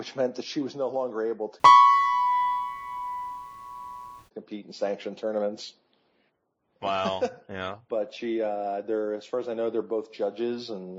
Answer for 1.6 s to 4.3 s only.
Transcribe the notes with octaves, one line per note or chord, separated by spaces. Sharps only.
B5 C#6